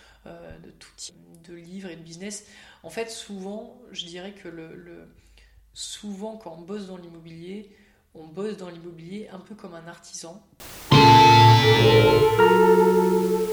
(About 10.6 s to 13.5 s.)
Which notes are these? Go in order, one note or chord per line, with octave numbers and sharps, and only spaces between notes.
C#2 A#2 C#3 F4 A4 A#4 A5 C6
G#1
F#3 F4 A#5 F6